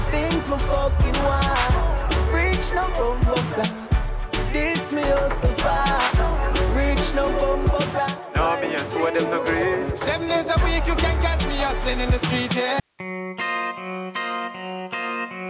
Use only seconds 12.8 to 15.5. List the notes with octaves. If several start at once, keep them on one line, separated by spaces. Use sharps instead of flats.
F#3
A#3 F4 C5 D#5
F#3
A#3 F4 C5 D#5
F#3
A#3 F4 C5 D#5
F#3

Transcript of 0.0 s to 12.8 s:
things my fucking want. Reach no bumbo plan. This me also far. Reach no bumbo plan. No, me and two of them so great. Seven days a week you can catch me hustling in the street, yeah.